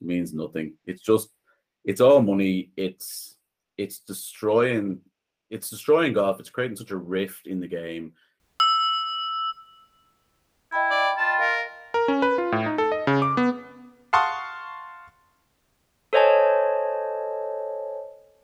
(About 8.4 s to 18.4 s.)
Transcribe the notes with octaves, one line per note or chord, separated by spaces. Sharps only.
E6
E4 D#5 G5 B5
D5
F4 A5
A#4 D#5 F5
A#4
C#4
B4
F4
A2
D#4
A4
D#5
C#3
D6
B3
F5 F#5 A5 C6 C#6 D#6
A4 C5 C#5 D#5 G#5 A5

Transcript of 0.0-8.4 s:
Means nothing. It's just, it's all money. It's, it's destroying, it's destroying golf. It's creating such a rift in the game.